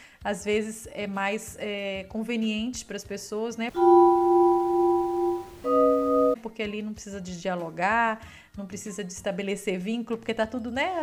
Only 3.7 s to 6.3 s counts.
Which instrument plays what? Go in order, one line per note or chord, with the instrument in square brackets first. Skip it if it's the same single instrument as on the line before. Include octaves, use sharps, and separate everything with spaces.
[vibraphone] F4 F#4 G5 B5
C#4 B4 D#5 D#6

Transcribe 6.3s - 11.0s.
Porque ali não precisa de dialogar, não precisa de estabelecer vínculo, porque tá tudo, né?